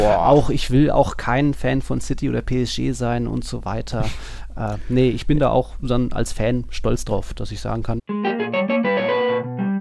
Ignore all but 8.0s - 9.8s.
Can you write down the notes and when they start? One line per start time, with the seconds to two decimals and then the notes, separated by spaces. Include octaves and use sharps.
8.09 G#3
8.24 A#3 G4
8.39 A#2 G#4
8.54 G3 C#5
8.69 A#3 C#5
8.84 G3 B4
8.97 A#2 C#5
9.09 B4
9.14 A#3
9.28 A#2
9.44 B2
9.59 G3